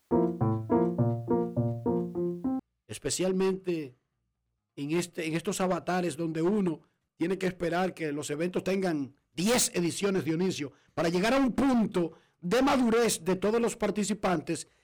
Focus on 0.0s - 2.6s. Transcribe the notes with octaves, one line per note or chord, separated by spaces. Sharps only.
F3 A#3 E4
A2
F3 A#3 E4
A#2
F3 A#3
A#2
F3 A#3
F3
C4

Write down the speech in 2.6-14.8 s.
especialmente en, este, en estos avatares donde uno tiene que esperar que los eventos tengan 10 ediciones, Dionisio, para llegar a un punto de madurez de todos los participantes